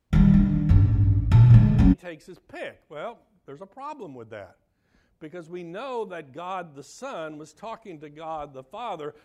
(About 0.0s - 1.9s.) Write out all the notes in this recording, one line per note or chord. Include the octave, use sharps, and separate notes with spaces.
D#3 G3
D4
A1 G2
A#2
D3 G#3
F#3 C#4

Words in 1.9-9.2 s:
takes his pick. Well, there's a problem with that because we know that God the Son was talking to God the Father